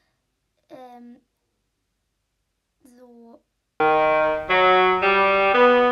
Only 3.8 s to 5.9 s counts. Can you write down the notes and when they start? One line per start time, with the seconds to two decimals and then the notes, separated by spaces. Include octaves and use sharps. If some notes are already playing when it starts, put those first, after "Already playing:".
Already playing: D#3
4.50 F#3
5.02 G3
5.55 B3